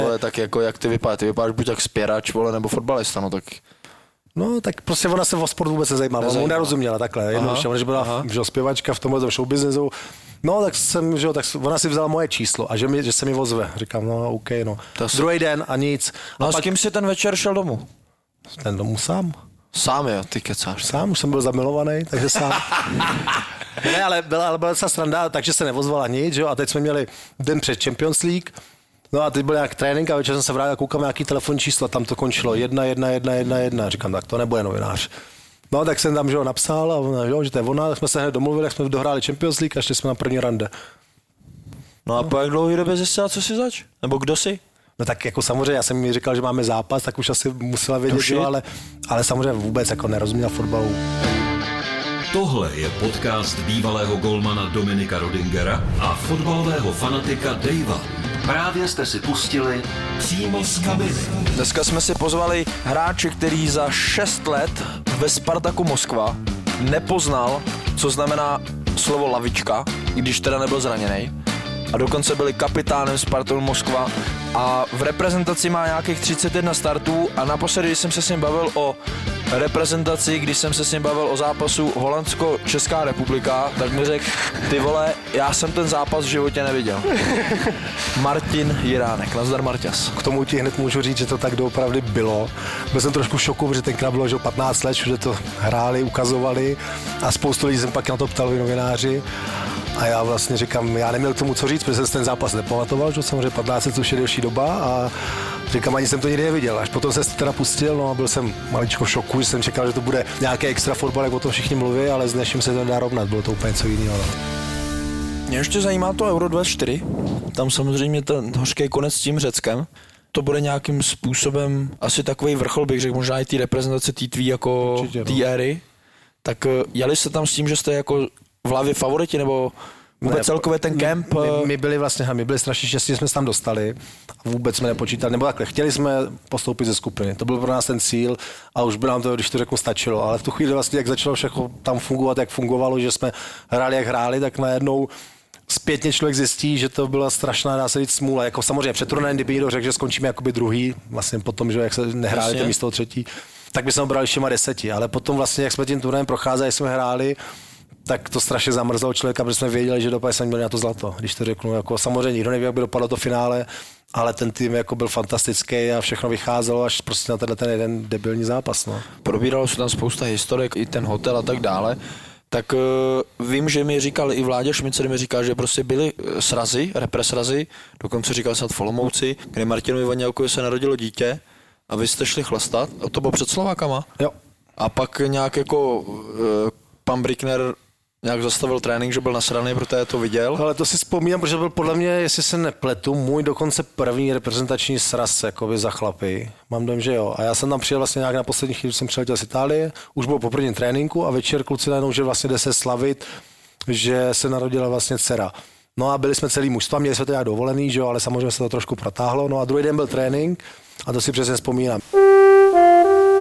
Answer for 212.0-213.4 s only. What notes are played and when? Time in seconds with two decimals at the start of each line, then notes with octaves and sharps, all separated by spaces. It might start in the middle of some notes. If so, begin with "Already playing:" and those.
212.15 G4
212.74 F4
213.05 G4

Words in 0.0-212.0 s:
vole, tak jako jak ty vypadáš? Ty vypadáš buď jak spěrač, vole, nebo fotbalista, no tak No, tak prostě ona se o sport vůbec nezajímala. Ona mu Nezajímala. nerozuměla takhle. Jednoduše, ona, že byla aha. že zpěvačka v tomhle tom show businessu. No, tak jsem, že jo, tak ona si vzala moje číslo a že, mi, že se mi ozve. Říkám, no, OK, no. To se- Druhý den a nic. No a a s pak kým si ten večer šel domů? ten domů sám. Sám jo, ty kecáš. Sám, už jsem byl zamilovaný, takže sám. ne, ale byla, ale byla docela sranda, takže se nevozvala nic, že jo, a teď jsme měli den před Champions League, No a teď byl nějak trénink a večer jsem se vrátil a koukám nějaký telefonní číslo, tam to končilo jedna, jedna, jedna, jedna, jedna. Říkám, tak to nebude novinář. No tak jsem tam že jo, napsal a ona, že, jo, že to je ona, tak jsme se hned domluvili, jak jsme dohráli Champions League a šli jsme na první rande. No a po jak dlouhý době zjistila, co si zač? Nebo kdo si? No tak jako samozřejmě, já jsem mi říkal, že máme zápas, tak už asi musela vědět, jo, ale, ale samozřejmě vůbec jako nerozuměla fotbalu. Tohle je podcast bývalého golmana Dominika Rodingera a fotbalového fanatika Davea. Právě jste si pustili přímo z kabiny. Dneska jsme si pozvali hráče, který za 6 let ve Spartaku Moskva nepoznal, co znamená slovo lavička, i když teda nebyl zraněný. A dokonce byli kapitánem Spartaku Moskva a v reprezentaci má nějakých 31 startů a naposledy, když jsem se s ním bavil o reprezentaci, když jsem se s ním bavil o zápasu Holandsko-Česká republika, tak mi řekl, ty vole, já jsem ten zápas v životě neviděl. Martin Jiránek, nazdar Marťas. K tomu ti hned můžu říct, že to tak doopravdy bylo. Byl jsem trošku v šoku, protože tenkrát bylo že jo, 15 let, všude to hráli, ukazovali a spoustu lidí jsem pak na to ptali novináři. A já vlastně říkám, já neměl k tomu co říct, protože jsem si ten zápas nepamatoval, že samozřejmě 15 let už je delší doba a říkám, ani jsem to nikdy neviděl. Až potom jsem se teda pustil, no a byl jsem maličko v šoku, že jsem čekal, že to bude nějaký extra fotbal, jak o tom všichni mluví, ale s dnešním se to nedá rovnat, bylo to úplně něco jiného. No. Mě ještě zajímá to Euro 24. Tam samozřejmě ten hořký konec s tím Řeckem. To bude nějakým způsobem asi takový vrchol, bych řekl, možná i té reprezentace té tvý jako no. té éry. Tak eh, jeli se tam s tím, že jste jako v hlavě favoriti, nebo vůbec Ne, celkově ten kemp? My, eh, my, byli vlastně, my byli strašně štěstí, že jsme se tam dostali. A vůbec jsme nepočítali, nebo takhle, chtěli jsme postoupit ze skupiny. To byl pro nás ten cíl a už by nám to, když to řeknu, stačilo. Ale v tu chvíli vlastně, jak začalo všechno tam fungovat, jak fungovalo, že jsme hráli, jak hráli, tak najednou zpětně člověk zjistí, že to byla strašná, dá se říct, smůla. Jako samozřejmě před turnajem, kdyby někdo řekl, že skončíme jakoby druhý, vlastně potom, že jak se nehráli Jasně. to místo třetí, tak by jsme brali všema deseti. Ale potom vlastně, jak jsme tím turnajem procházeli, jsme hráli, tak to strašně zamrzlo člověka, protože jsme věděli, že dopadne jsme měli na to zlato. Když to řeknu, jako samozřejmě nikdo neví, jak by dopadlo to finále, ale ten tým jako byl fantastický a všechno vycházelo až prostě na tenhle ten jeden debilní zápas. No. probíralo se tam spousta historek, i ten hotel a tak dále, tak uh, vím, že mi říkal i Vládě Šmicer, mi říkal, že prostě byly eh, srazy, repres-srazy, dokonce říkal snad v Olomouci, kde Martinovi Vanělkovi se narodilo dítě a vy jste šli chlastat, a to bylo před Slovákama. Jo. A pak nějak jako uh, pan Brickner nějak zastavil trénink, že byl nasraný, protože to viděl. Ale to si vzpomínám, protože byl podle mě, jestli se nepletu, můj dokonce první reprezentační sraz jakoby za chlapy. Mám dojem, že jo. A já jsem tam přijel vlastně nějak na poslední chvíli, jsem přiletěl z Itálie, už byl po prvním tréninku a večer kluci najednou, že vlastně jde se slavit, že se narodila vlastně dcera. No a byli jsme celý mužstva, měli jsme to nějak dovolený, že jo, ale samozřejmě se to trošku protáhlo. No a druhý den byl trénink, a to si přesně vzpomínám.